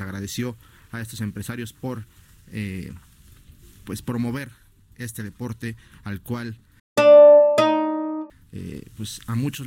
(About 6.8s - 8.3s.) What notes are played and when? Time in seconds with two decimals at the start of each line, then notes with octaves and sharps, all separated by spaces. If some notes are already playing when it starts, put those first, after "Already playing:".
6.97 D4
7.58 D#4